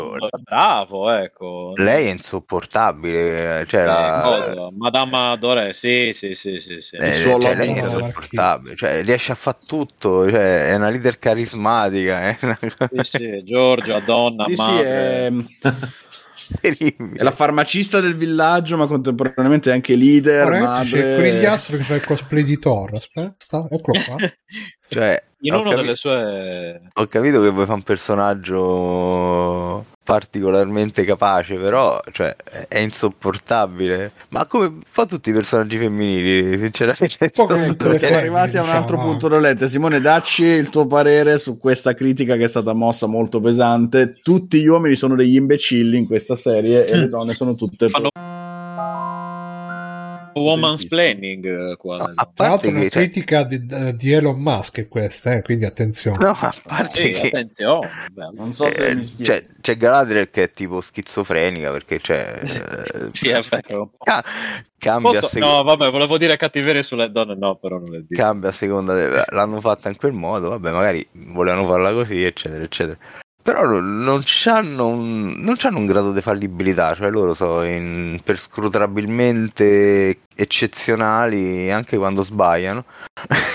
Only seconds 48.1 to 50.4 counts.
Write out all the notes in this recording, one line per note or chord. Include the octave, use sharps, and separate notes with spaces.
F3
E5 G#5 D#6
B5 C6
F6 F#6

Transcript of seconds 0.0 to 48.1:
bomba, bravo, ecco. Lei è insopportabile. Cioè, Eh, la-? Madame Dore, sì, sì, sì, sì, sì. eh, suo cioè, lei è insopportabile. Cioè, riesce a fare tutto. Cioè, è una leader carismatica. Cosa Sì, sì, Giorgio, donna, Sì, sì, madre. è. È la farmacista del villaggio, ma contemporaneamente è anche leader. Ragazzi, c'è il madre. conigliastro che fa il cosplay di Thor. Aspetta, eccolo qua. Cioè, In una capi- delle sue... Ho capito che vuoi fare un personaggio particolarmente capace, però cioè, è- insopportabile. Ma come fa tutti i personaggi femminili, sinceramente. Siamo arrivati a un altro diciamo. punto dolente. Simone, dacci il tuo parere su questa critica che è stata mossa molto pesante. Tutti gli uomini sono degli imbecilli in questa serie e le donne sono tutte Fanno